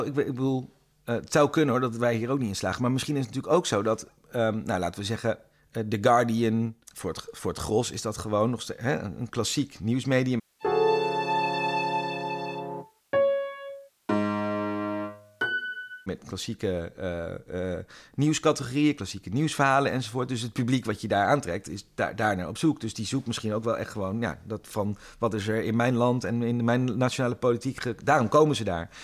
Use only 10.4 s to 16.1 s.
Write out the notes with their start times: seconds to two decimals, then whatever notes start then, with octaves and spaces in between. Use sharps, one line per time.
10.65 C#3 F3 F#4 G#4 A4 A5
13.13 C#5
14.09 G#2
15.41 F#6